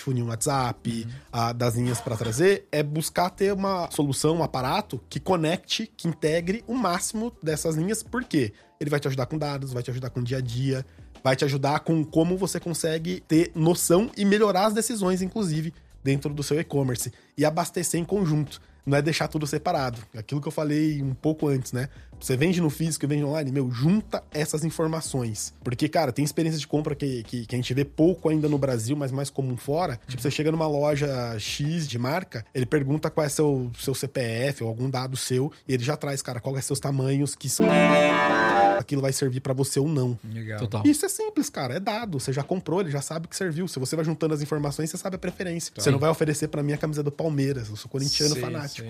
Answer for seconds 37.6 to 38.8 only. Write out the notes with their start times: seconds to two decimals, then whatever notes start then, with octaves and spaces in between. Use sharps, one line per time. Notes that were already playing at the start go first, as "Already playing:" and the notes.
Already playing: F3 A3 D4 A4 E5
37.69 D3
37.89 D3
38.09 B2
38.29 A2
38.49 G2